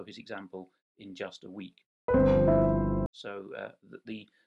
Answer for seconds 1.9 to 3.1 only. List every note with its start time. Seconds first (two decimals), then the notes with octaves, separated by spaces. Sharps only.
2.08 B4
2.14 G1 C4 C5
2.31 F3
2.48 E4 E5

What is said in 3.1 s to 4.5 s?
So uh, the the,